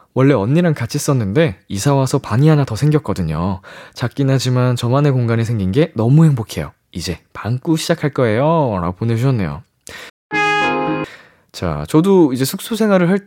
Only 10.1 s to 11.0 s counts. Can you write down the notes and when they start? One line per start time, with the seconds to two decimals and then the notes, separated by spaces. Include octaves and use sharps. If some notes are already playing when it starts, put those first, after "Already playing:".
10.32 D#3 G#4
10.60 G#3 C4 F4 A#4
10.87 D#3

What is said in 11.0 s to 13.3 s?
자, 저도 이제 숙소 생활을 할